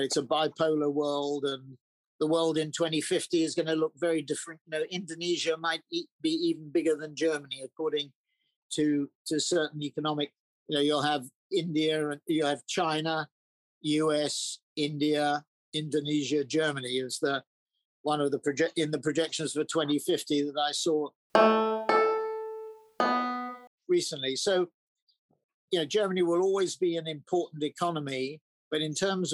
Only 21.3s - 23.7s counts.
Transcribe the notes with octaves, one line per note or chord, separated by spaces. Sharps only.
A3
A4
B3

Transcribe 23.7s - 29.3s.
recently. So, you know, Germany will always be an important economy, but in terms